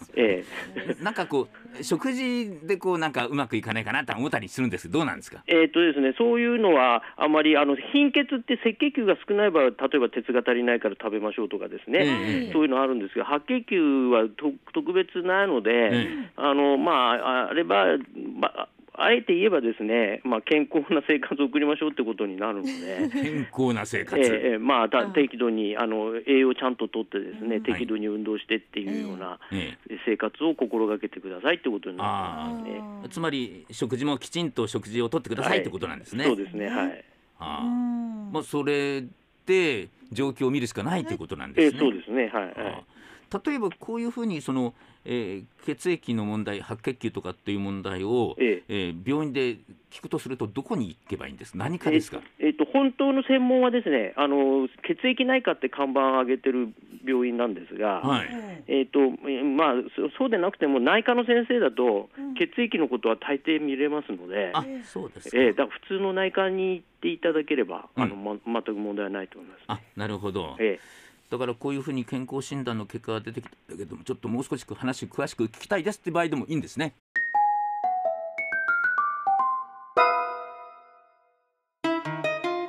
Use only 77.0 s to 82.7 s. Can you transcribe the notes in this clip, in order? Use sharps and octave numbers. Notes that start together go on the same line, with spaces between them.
A#6
G#5
F#5
E5
C#7
G6
F6
F#6
D6
G5
C6
B4 E5 F5 D#6
E4
D#3
D#5
F4